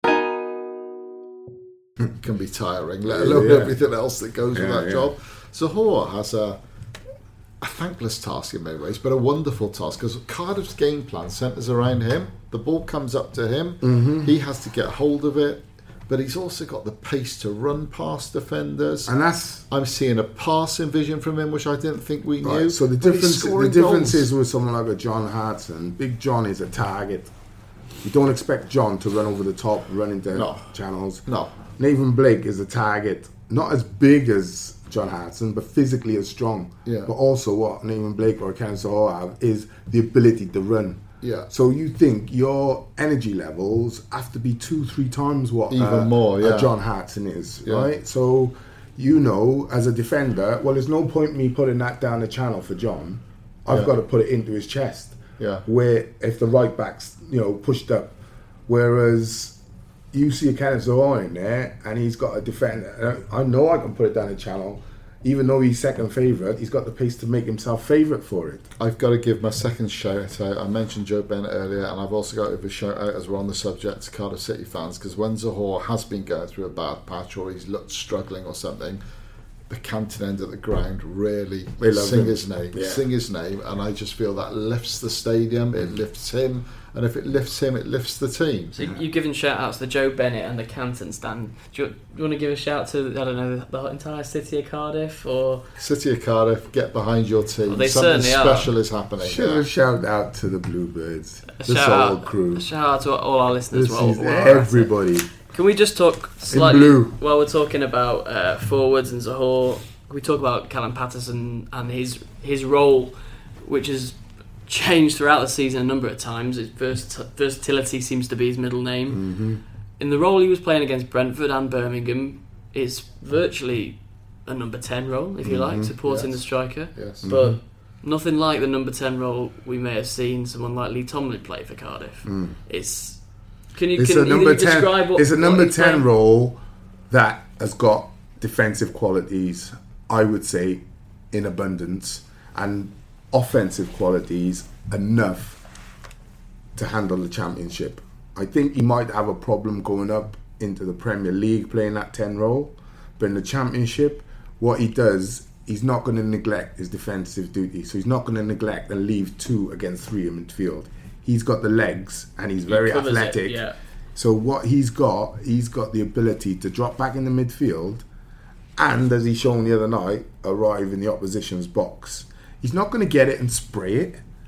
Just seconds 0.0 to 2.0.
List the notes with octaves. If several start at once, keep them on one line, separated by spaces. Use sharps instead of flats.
B3 D#4 F#4 A#4 G#5